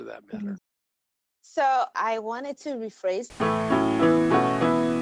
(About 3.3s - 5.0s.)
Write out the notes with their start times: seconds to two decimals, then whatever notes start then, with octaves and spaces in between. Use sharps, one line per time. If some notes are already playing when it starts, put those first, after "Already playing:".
3.40 A2 E3 A3 E4
3.70 A2 F#3 C#4 E4
3.99 E3 B3 E4
4.30 B2 A3 C#4 F#4
4.61 E3 B3 E4